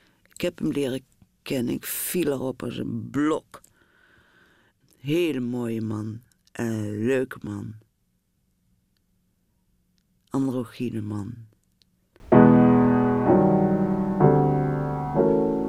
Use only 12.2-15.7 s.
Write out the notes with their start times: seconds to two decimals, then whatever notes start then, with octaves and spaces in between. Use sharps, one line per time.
12.32 E2 B2 G#3 B3
13.26 G2 D#3 F#3
14.20 D2 D3 G3 C4
15.14 E3 A3 C#4 F#4 A#4